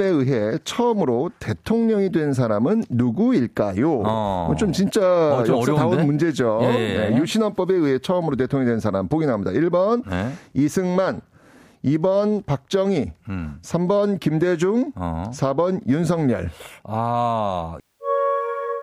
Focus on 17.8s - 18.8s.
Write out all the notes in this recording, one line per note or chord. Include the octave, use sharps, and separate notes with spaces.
A#4 C#5 C#6